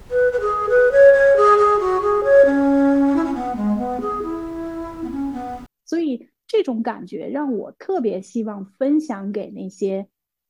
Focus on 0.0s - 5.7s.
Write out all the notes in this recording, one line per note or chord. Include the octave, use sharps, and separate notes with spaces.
B4
B4
G#4
B4
C#5
C#5
G#4
G#4
F#4
G#4
C#5
C#4
E4
C#4
B3
G#3
B3
G#4
E4
B3
C#4
B3